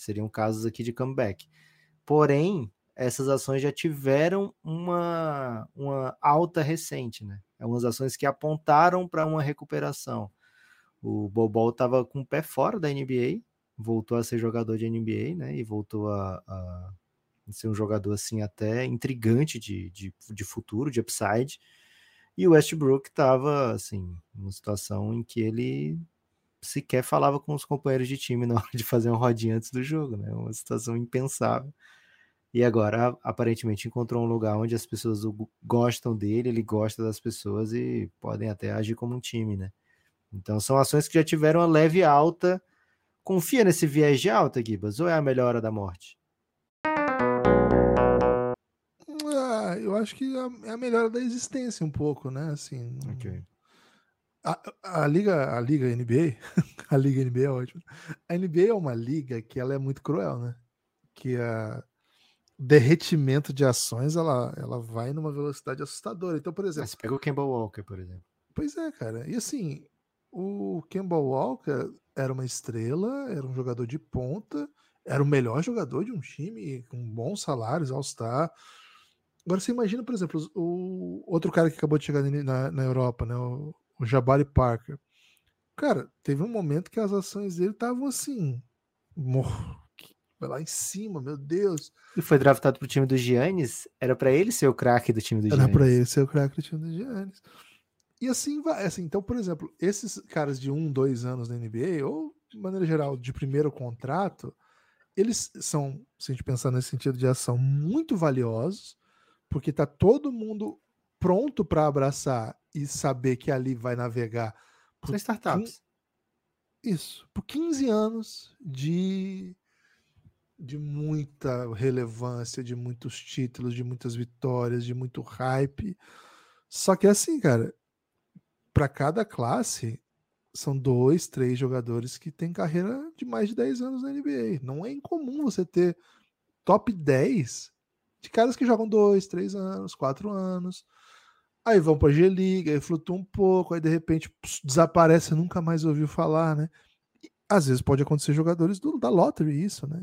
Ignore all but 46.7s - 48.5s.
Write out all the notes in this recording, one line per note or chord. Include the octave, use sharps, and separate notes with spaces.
D#4
D4
C4
B2 B3
B1 G#3
B1
B2
B2